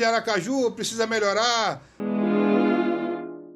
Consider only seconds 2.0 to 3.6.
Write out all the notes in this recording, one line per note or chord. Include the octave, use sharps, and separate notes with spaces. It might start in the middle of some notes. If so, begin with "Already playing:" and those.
Already playing: E3 G#3 B3 D4
F4